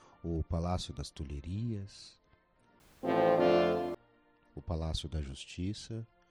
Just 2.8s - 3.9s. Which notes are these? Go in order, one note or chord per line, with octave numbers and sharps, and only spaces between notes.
A1 A2 F3 C4
F2 D3 A3 D4 F4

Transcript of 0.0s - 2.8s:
o Palácio das Tulherias,